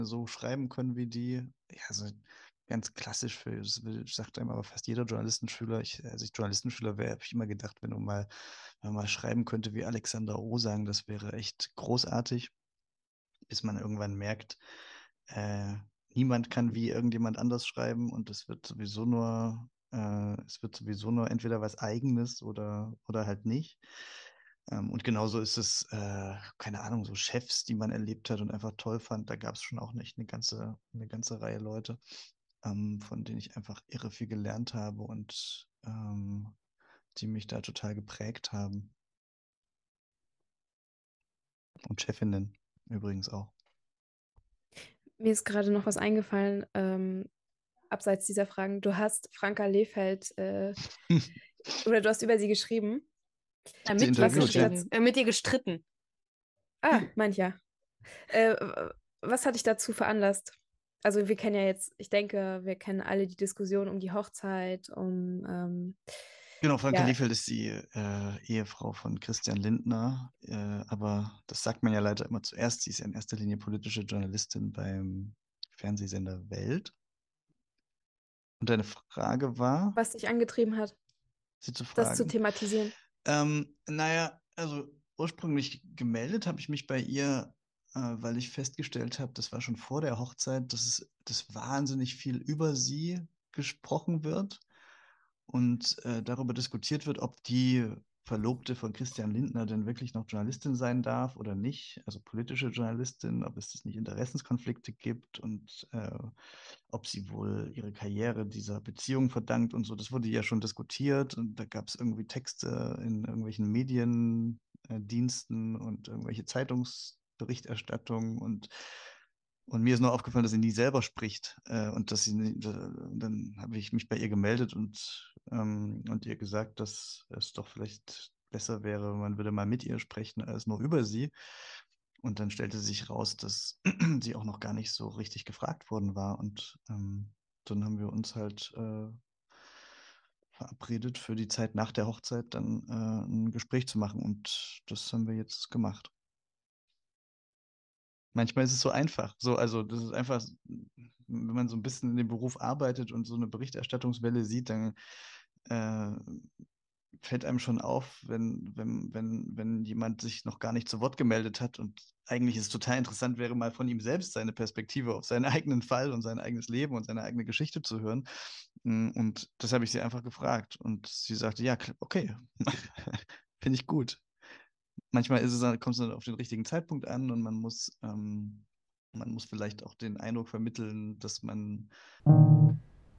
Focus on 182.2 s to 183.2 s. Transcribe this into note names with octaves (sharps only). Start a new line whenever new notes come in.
A#2 D3 D#3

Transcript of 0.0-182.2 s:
so schreiben können wie die. Ja, so ganz klassisch für, das sagt einem aber fast jeder Journalistenschüler. Ich, als ich Journalistenschüler wäre, habe ich immer gedacht, wenn du mal, wenn man mal schreiben könnte wie Alexander Osang, das wäre echt großartig, bis man irgendwann merkt, äh, niemand kann wie irgendjemand anders schreiben und es wird sowieso nur, äh, es wird sowieso nur entweder was Eigenes oder, oder halt nicht. Ähm, und genauso ist es, äh, keine Ahnung, so Chefs, die man erlebt hat und einfach toll fand. Da gab es schon auch nicht eine ganze, eine ganze Reihe Leute, ähm, von denen ich einfach irre viel gelernt habe und ähm, die mich da total geprägt haben. Und Chefinnen übrigens auch. Mir ist gerade noch was eingefallen, ähm, abseits dieser Fragen. Du hast Franka Lehfeld äh, oder du hast über sie geschrieben. Ja, mit, was ja. äh, mit dir gestritten. Ah, mancher. Äh, was hat dich dazu veranlasst? Also wir kennen ja jetzt, ich denke, wir kennen alle die Diskussion um die Hochzeit, um ähm, Genau, Franke ja. Liefeld ist die äh, Ehefrau von Christian Lindner, äh, aber das sagt man ja leider immer zuerst. Sie ist ja in erster Linie politische Journalistin beim Fernsehsender Welt. Und deine Frage war? Was dich angetrieben hat, sie zu fragen. das zu thematisieren. Ähm, naja, also ursprünglich gemeldet habe ich mich bei ihr, äh, weil ich festgestellt habe, das war schon vor der Hochzeit, dass es dass wahnsinnig viel über sie gesprochen wird und äh, darüber diskutiert wird, ob die Verlobte von Christian Lindner denn wirklich noch Journalistin sein darf oder nicht, also politische Journalistin, ob es nicht Interessenskonflikte gibt und äh, ob sie wohl ihre Karriere dieser Beziehung verdankt und so. Das wurde ja schon diskutiert und da gab es irgendwie Texte in irgendwelchen Mediendiensten und irgendwelche Zeitungsberichterstattungen und und mir ist nur aufgefallen, dass sie nie selber spricht. Äh, und dass sie nie, dann habe ich mich bei ihr gemeldet und, ähm, und ihr gesagt, dass es doch vielleicht besser wäre, man würde mal mit ihr sprechen, als nur über sie. Und dann stellte sich raus, dass sie auch noch gar nicht so richtig gefragt worden war. Und ähm, dann haben wir uns halt äh, verabredet, für die Zeit nach der Hochzeit dann äh, ein Gespräch zu machen. Und das haben wir jetzt gemacht. Manchmal ist es so einfach. So, also das ist einfach, wenn man so ein bisschen in dem Beruf arbeitet und so eine Berichterstattungswelle sieht, dann äh, fällt einem schon auf, wenn, wenn, wenn, wenn jemand sich noch gar nicht zu Wort gemeldet hat und eigentlich es total interessant wäre, mal von ihm selbst seine Perspektive auf seinen eigenen Fall und sein eigenes Leben und seine eigene Geschichte zu hören. Mm, und das habe ich sie einfach gefragt. Und sie sagte, ja, okay, finde ich gut manchmal ist es, kommt es dann auf den richtigen Zeitpunkt an und man muss, ähm, man muss vielleicht auch den Eindruck vermitteln, dass man